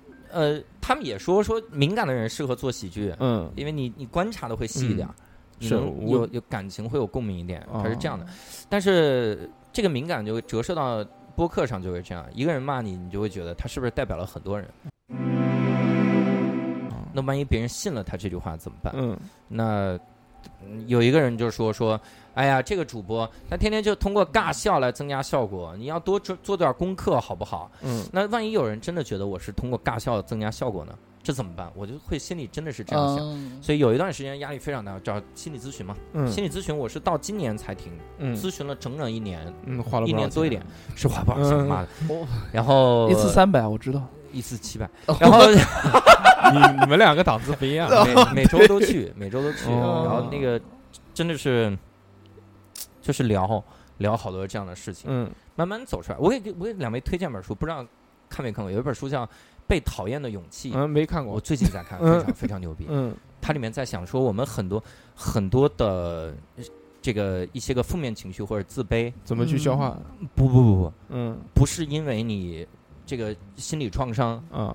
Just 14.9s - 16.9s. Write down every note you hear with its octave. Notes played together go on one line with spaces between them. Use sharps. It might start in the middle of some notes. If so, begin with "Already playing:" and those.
C3 G3 B3 E4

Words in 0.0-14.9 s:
呃，他们也说说敏感的人适合做喜剧，嗯。因为你你观察的会细一点，你是有有感情会有共鸣一点，它是这样的哦。但是这个敏感就会折射到播客上，就会这样。一个人骂你，你就会觉得他是不是代表了很多人？